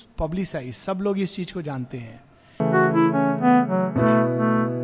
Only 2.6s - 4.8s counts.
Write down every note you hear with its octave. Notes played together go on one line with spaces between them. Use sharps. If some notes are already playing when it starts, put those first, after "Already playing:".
Already playing: C#3 E3 A3
F#4
E4
C#4
B3
F#3
B2 A3 B3 E4 B4
A3